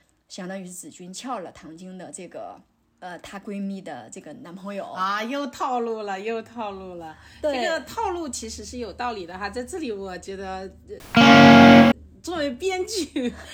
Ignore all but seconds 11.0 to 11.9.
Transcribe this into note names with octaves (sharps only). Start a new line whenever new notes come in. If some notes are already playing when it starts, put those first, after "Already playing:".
A#3 C#4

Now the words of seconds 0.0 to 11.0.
相当于子君撬了唐晶的这个呃她闺蜜的这个男朋友啊，又套路了，又套路了。这个套路其实是有道理的哈，在这里我觉得